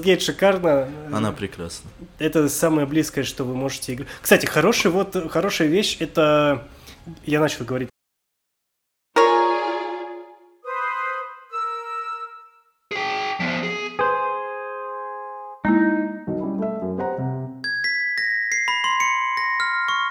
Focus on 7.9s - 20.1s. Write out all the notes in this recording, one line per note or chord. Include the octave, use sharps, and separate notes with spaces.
F4 G#4 A#4 C#5 D5
B4 C5 D#6
A#4 E6
G#4 G5
F3 B3
G#4
G#4 B4 C5
G#3 A#3 D#4 E4
B1 D#3
G3 C#4 E4
A3 E5
F#2
B3 G4 C5 F#5 A#5
C3
G#6
B6
A#6
C7
B5
C6
C#7
A#6
F6
C#6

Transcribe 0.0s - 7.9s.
Gate шикарно. Она прекрасна. Это самое близкое, что вы можете играть. Кстати, хороший, вот, хорошая вещь, это... Я начал говорить